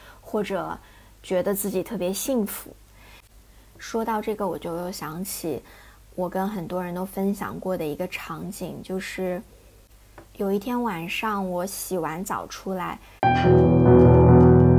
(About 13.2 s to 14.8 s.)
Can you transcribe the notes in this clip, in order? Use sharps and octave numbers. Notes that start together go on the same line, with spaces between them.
E1 G5
E2 B2 F#3 B3
E1
E2 B2 F#3 B3
E1
E2 B2 F#3 B3
E1